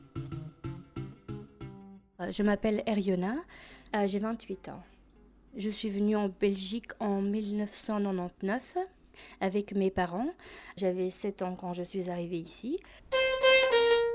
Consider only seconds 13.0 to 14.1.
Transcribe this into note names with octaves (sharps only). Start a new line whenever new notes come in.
C5
C5
A#4